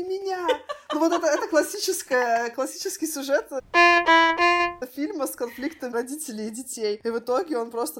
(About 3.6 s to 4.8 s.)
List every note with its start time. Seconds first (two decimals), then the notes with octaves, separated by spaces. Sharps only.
3.75 F4
4.07 E4
4.39 F4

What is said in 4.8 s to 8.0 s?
фильма с конфликтом родителей и детей. И в итоге он просто,